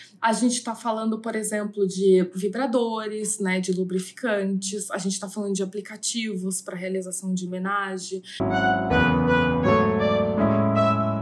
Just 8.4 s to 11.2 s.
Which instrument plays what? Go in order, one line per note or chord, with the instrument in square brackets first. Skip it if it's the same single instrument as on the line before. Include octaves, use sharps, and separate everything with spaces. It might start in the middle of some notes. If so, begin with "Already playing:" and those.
Already playing: [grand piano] G#1 G#2 F#3 C#4 E4
[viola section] F#5
[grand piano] F#1 E2 C#3 [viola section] B4
[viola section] B4
[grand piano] G#2 F#3 A3 [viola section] C#5
[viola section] D5
[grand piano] A2 G#3 C#4 E4
[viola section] E5